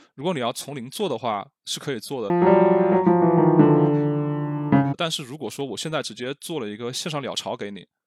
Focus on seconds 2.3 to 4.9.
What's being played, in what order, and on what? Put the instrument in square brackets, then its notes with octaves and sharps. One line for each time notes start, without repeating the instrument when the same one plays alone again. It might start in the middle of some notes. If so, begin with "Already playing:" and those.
Already playing: [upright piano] F3
F#3
G3
F#3
F3
E3
D#3
D3
C#3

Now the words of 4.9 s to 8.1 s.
但是如果说我现在直接做了一个线上鸟巢给你，